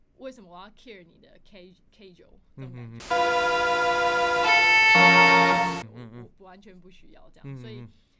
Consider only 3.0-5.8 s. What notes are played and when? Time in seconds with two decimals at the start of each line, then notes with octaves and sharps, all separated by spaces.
3.11 F4 B4
4.44 A4
4.95 F3 C#4 A#4